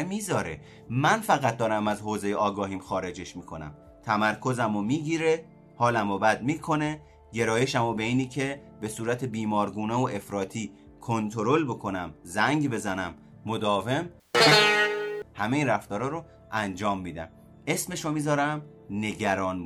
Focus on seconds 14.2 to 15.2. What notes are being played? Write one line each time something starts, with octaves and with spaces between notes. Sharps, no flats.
A#2
A3
D3
G#3